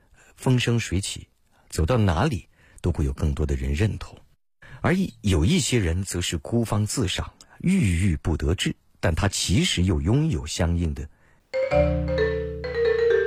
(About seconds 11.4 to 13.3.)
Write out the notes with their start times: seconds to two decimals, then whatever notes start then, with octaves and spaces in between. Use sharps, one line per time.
11.54 C5
11.63 C#5
11.71 D2 C3 E3 C5 D5
12.08 C5
12.18 A4 B4
12.64 B4
12.75 A#4
12.85 A4 B4
12.99 A#4
13.10 G4 A4